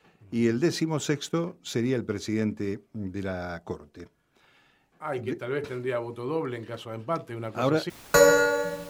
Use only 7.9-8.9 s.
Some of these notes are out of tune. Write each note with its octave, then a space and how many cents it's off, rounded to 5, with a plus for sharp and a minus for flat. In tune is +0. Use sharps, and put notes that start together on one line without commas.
D4 -15 A#4 +45 C#5 +35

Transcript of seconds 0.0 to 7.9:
y el décimo sexto sería el presidente de la Corte. Ay, que tal vez tendría voto doble en caso de empate, una cosa ahora, así.